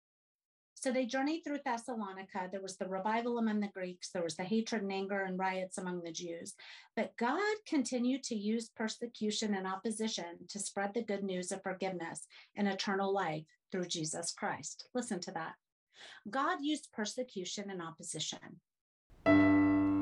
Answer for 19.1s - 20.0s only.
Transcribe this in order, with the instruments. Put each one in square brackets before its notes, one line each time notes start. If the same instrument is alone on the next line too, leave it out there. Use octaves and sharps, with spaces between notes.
[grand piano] G2 E5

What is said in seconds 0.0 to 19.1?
So they journeyed through Thessalonica. There was the revival among the Greeks, there was the hatred and anger and riots among the Jews. But God continued to use persecution and opposition to spread the good news of forgiveness and eternal life through Jesus Christ. Listen to that. God used persecution and opposition